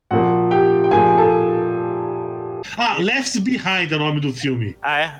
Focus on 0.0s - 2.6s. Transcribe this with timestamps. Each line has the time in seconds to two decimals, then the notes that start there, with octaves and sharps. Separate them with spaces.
0.11 A#2 F3 A#3 F#4 F#5
0.51 G4 G5
0.84 G5
0.91 A#2 F3 A#3 G#4 G#5
1.17 A4 A5